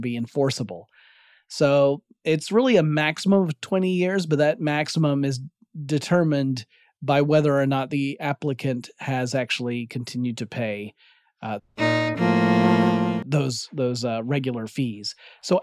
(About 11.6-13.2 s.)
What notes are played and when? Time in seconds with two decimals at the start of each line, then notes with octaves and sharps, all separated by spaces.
11.78 A#2 D#4
12.17 A2 F3 A#3